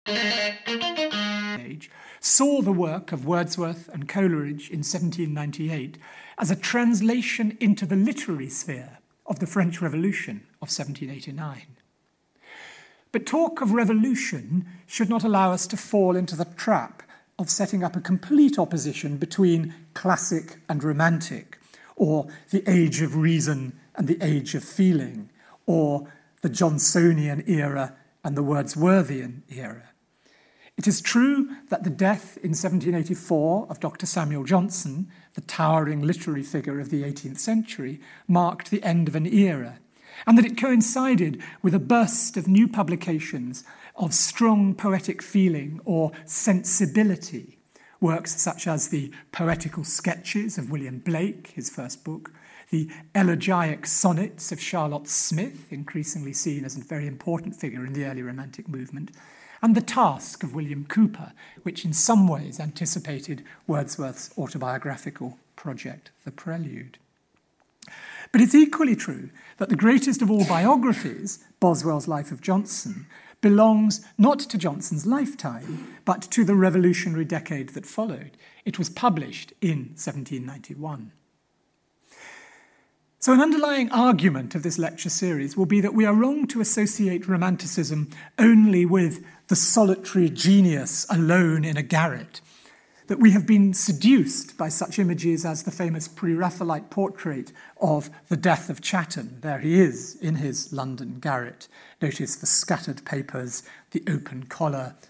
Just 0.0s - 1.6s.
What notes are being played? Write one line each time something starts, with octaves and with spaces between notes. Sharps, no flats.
G#3
A#3
G#3
A#3
G#3
A#3
F4
D#4
G#3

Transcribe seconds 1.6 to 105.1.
age, saw the work of Wordsworth and Coleridge in 1798 as a translation into the literary sphere of the French Revolution of 1789. But talk of revolution should not allow us to fall into the trap of setting up a complete opposition between classic and romantic, or the age of reason and the age of feeling, or the Johnsonian era and the Wordsworthian era. It is true that the death in 1784 of Dr. Samuel Johnson, the towering literary figure of the 18th century, marked the end of an era, and that it coincided with a burst of new publications of strong poetic feeling or sensibility. Works such as the Poetical Sketches of William Blake, his first book, the elegiac sonnets of Charlotte Smith, increasingly seen as a very important figure in the early Romantic movement, and The Task of William Cowper, which in some ways anticipated Wordsworth's autobiographical project, The Prelude. But it's equally true that the greatest of all biographies, Boswell's Life of Johnson, belongs not to Johnson's lifetime, but to the revolutionary decade that followed. It was published in 1791. So, an underlying argument of this lecture series will be that we are wrong to associate Romanticism only with the solitary genius alone in a garret, that we have been seduced by such images as the famous Pre Raphaelite portrait of the death of Chatterton. There he is in his London garret. Notice the scattered papers, the open collar,